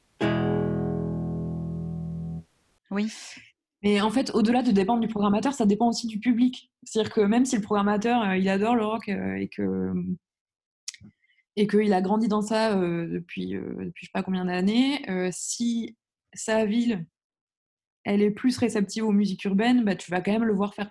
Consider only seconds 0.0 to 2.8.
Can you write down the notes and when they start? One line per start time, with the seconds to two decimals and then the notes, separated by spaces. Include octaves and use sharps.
0.21 E2 B2 G#3 E4 G#4